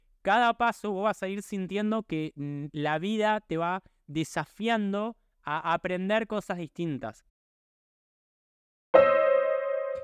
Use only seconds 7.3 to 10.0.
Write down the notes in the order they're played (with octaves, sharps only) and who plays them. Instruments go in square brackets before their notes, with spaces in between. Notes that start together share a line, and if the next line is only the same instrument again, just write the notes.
[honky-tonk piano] C5 C#5 D#5 E6